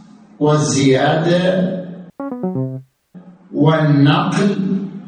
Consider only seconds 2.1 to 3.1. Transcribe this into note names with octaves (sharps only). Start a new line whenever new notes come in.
C#4
B3
F#3
C3